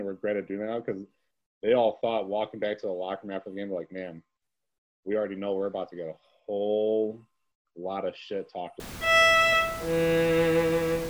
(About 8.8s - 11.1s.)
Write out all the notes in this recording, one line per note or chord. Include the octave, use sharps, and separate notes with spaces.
E5
E3